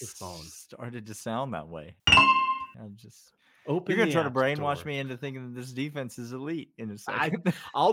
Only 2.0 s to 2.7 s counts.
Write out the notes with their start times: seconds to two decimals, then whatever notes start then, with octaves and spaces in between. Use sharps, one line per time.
2.07 F7
2.12 E7
2.17 C6